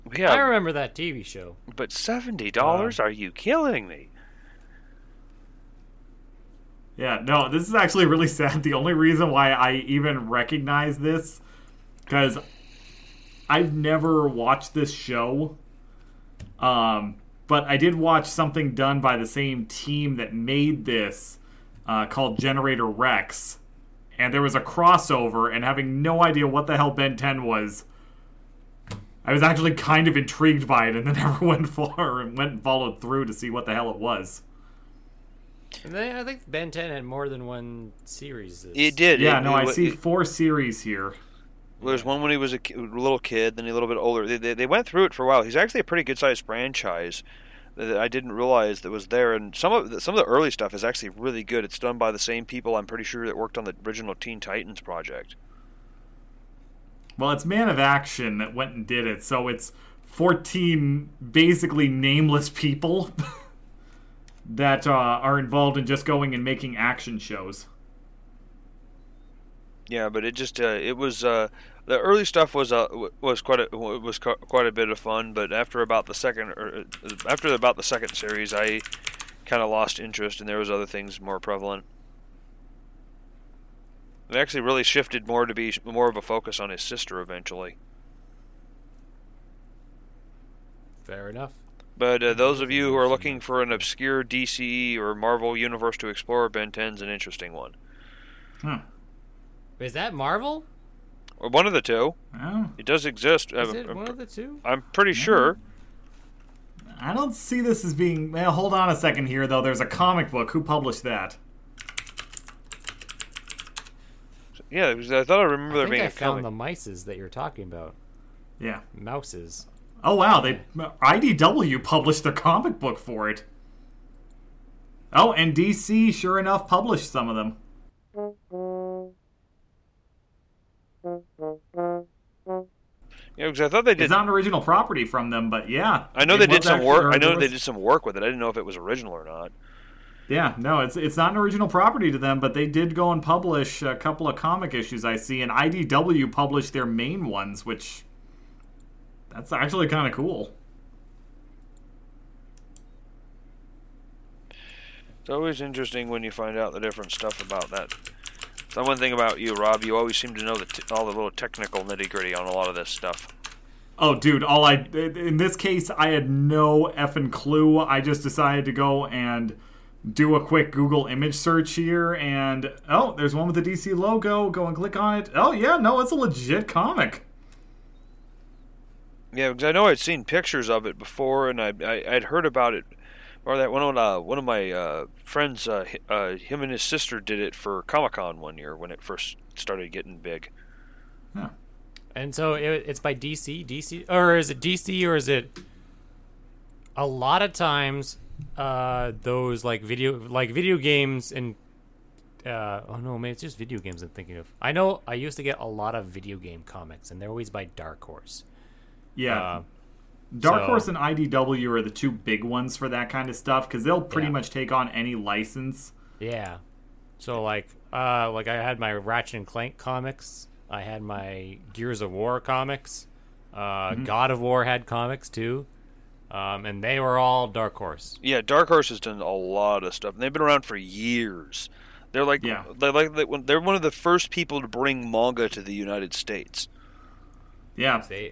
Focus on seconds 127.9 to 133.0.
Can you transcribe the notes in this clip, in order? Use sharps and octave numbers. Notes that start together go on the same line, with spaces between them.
G#3
F#3
F3
D#3
F3
F#3